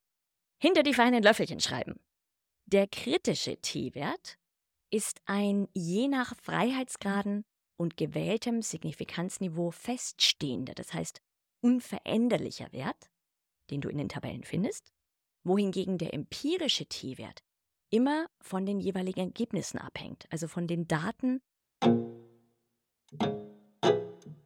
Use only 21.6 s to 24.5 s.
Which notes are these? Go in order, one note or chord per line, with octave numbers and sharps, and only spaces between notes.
A#2 C#3 C4
G#2 C#3
C#3 F3 E4 G4 G#4 B4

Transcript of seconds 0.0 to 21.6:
Hinter die feinen Löffelchen schreiben. Der kritische T-Wert ist ein je nach Freiheitsgraden und gewähltem Signifikanzniveau feststehender, das heißt unveränderlicher Wert, den du in den Tabellen findest, wohingegen der empirische T-Wert immer von den jeweiligen Ergebnissen abhängt, also von den Daten